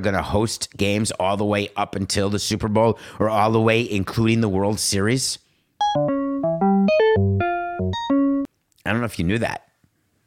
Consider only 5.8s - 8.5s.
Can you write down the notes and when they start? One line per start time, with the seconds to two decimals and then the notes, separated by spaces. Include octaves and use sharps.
5.81 G#5
5.95 D3
6.08 C#4
6.43 E3
6.61 G3
6.88 D#5
7.00 A4
7.16 G2
7.40 F4
7.79 F#2
7.93 A#5
8.10 C#4